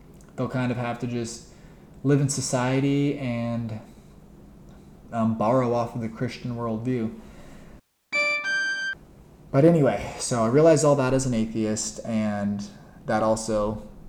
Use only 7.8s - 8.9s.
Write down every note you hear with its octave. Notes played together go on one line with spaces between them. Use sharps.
D5 D7
G6